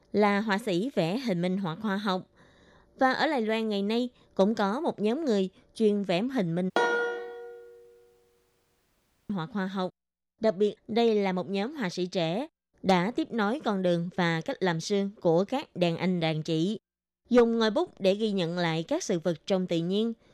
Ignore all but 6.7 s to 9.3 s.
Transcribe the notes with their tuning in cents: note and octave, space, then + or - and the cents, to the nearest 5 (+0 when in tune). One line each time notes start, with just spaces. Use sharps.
F#4 +0 A#4 +35